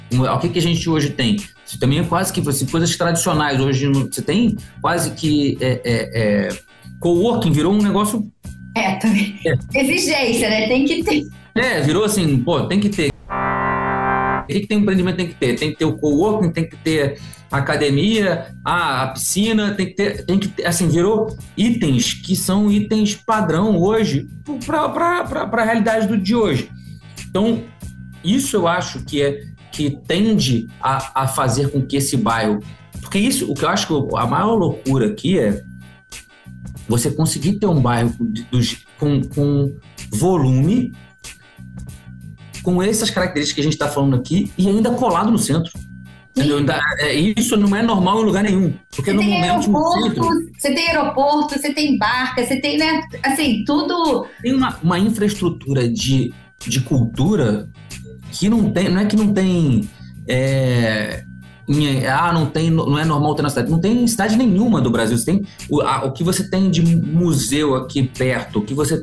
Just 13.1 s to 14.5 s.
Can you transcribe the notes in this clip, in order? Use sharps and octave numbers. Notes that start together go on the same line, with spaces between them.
F2 C3 G3 C4 G4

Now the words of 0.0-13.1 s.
O que, que a gente hoje tem? também é quase que assim, coisas tradicionais. Hoje você tem quase que é, é, é, coworking virou um negócio. É, também. É. Exigência, né? Tem que ter. É, virou assim, pô, tem que ter.